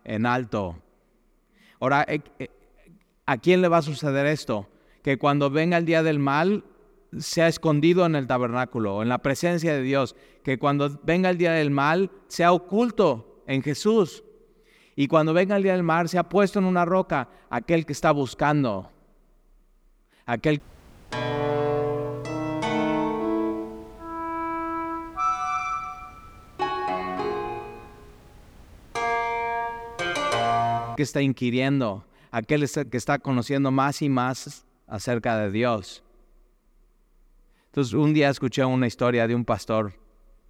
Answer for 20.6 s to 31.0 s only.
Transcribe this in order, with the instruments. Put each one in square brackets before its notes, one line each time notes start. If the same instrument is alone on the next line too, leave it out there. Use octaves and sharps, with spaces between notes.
[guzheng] B2 [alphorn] D3
[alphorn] D#3 [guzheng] E5
[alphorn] D#3 [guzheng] A3 F#5
[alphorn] E4
[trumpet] E4
[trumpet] F#5 [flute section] D6 E6
[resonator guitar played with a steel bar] F#4 G#5
F#2 F#4
A#2 G#4
[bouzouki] A#3
F3
D4
A#2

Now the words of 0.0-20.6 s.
en alto. Ahora, eh, eh, ¿a quién le va a suceder esto? Que cuando venga el día del mal, sea escondido en el tabernáculo, en la presencia de Dios, que cuando venga el día del mal sea oculto en Jesús. Y cuando venga el día del mal sea puesto en una roca aquel que está buscando, aquel